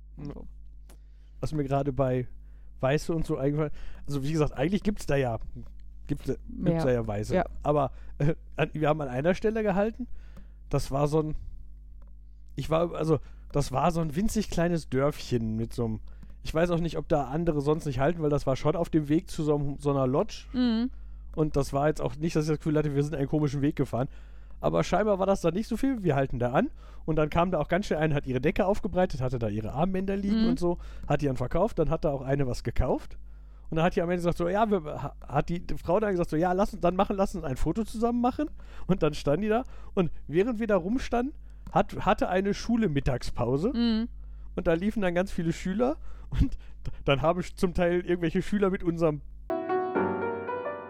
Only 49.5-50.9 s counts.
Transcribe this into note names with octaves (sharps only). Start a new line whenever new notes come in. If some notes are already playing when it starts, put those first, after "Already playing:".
Already playing: E4 F#4
F#4
G2 F#3 A#3 A#4
A#4
B4
D5